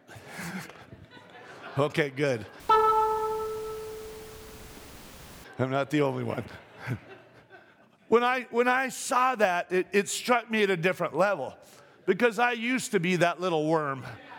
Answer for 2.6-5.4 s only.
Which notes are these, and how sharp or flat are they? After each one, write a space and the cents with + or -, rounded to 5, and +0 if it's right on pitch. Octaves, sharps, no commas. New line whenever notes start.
A4 -15